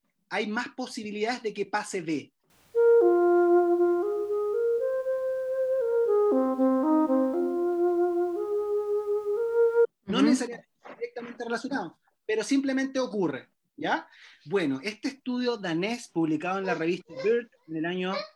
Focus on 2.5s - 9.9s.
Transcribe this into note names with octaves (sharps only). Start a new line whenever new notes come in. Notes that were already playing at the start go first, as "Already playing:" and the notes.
A#4
F4
F4
G#4
G#4
A#4
C5
C5
A#4
G#4
C4
C4
D#4
C4
F4
G#4
A#4